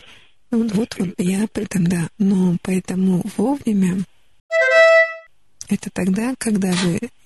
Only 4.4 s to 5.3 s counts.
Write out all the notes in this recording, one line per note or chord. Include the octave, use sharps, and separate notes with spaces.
E5
C5
E5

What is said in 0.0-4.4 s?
Вот, вот, вот я при этом, да, но поэтому вовремя